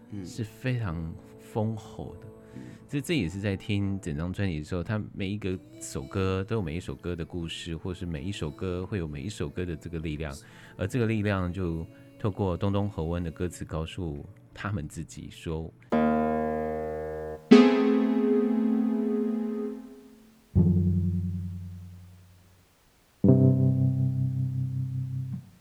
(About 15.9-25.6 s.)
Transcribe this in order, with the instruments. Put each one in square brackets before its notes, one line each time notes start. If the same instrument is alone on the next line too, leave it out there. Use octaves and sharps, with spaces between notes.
[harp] D#2
[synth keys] A3 B3 C4 G#4
[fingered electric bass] F#2 D#3 F3
[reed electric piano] G2 C3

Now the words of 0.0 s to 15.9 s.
是非常丰厚的。这这也是在听整张专辑的时候，它每一个首歌都有每一首歌的故事，或是每一首歌会有每一首歌的这个力量，而这个力量就透过东东和温的歌词告诉他们自己说，